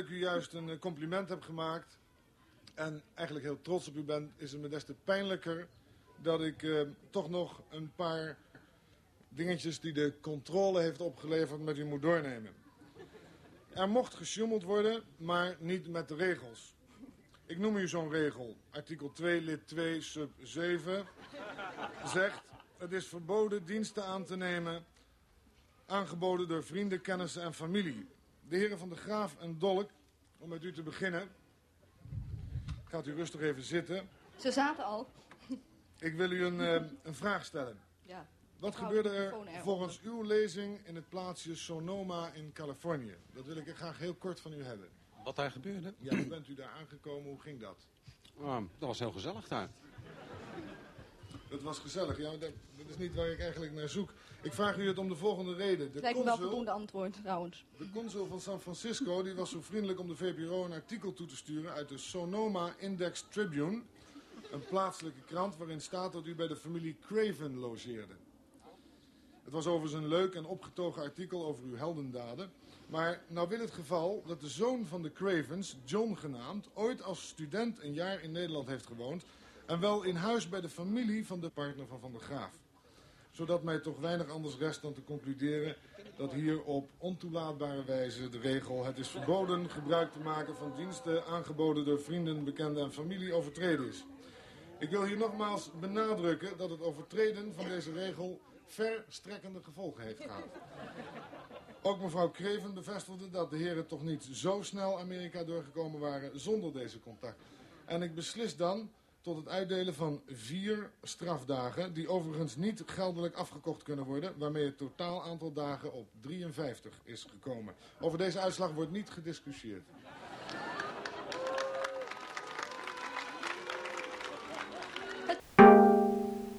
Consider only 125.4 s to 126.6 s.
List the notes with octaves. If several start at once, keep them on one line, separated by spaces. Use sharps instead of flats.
G#3 A#3 G4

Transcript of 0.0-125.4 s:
ik u juist een eh, compliment heb gemaakt... en eigenlijk heel trots op u ben, is het me des te pijnlijker... dat ik eh, toch nog een paar dingetjes die de controle heeft opgeleverd met u moet doornemen. Er mocht gesjoemeld worden, maar niet met de regels. Ik noem u zo'n regel. Artikel 2, lid 2, sub 7 zegt... Het is verboden diensten aan te nemen... aangeboden door vrienden, kennissen en familie. De heren van de Graaf en Dolk, om met u te beginnen... Gaat u rustig even zitten. Ze zaten al. Ik wil u een, eh, een vraag stellen. Ja. Wat gebeurde de er volgens uw lezing in het plaatsje Sonoma in Californië? Dat wil ik graag heel kort van u hebben. Wat daar gebeurde? Ja, hoe bent u daar aangekomen? Hoe ging dat? Ah, dat was heel gezellig daar. Dat was gezellig. Ja, maar dat, dat is niet waar ik eigenlijk naar zoek. Ik vraag u het om de volgende reden. De Het lijkt me wel voldoende antwoord trouwens. de consul van San Francisco die was zo vriendelijk om de VPRO een artikel toe te sturen uit de Sonoma Index Tribune. Een plaatselijke krant waarin staat dat u bij de familie Craven logeerde. Het was overigens een leuk en opgetogen artikel over uw heldendaden. Maar nou wil het geval dat de zoon van de Cravens, John genaamd, ooit als student een jaar in Nederland heeft gewoond. En wel in huis bij de familie van de partner van Van der Graaf. Zodat mij toch weinig anders rest dan te concluderen dat hier op ontoelaatbare wijze de regel het is verboden gebruik te maken van diensten aangeboden door vrienden, bekenden en familie overtreden is. Ik wil hier nogmaals benadrukken dat het overtreden van deze regel verstrekkende gevolgen heeft gehad. Ook mevrouw Kreven bevestigde dat de heren toch niet zo snel Amerika doorgekomen waren zonder deze contact. En ik beslis dan tot het uitdelen van vier strafdagen, die overigens niet geldelijk afgekocht kunnen worden, waarmee het totaal aantal dagen op 53 is gekomen. Over deze uitslag wordt niet gediscussieerd. Het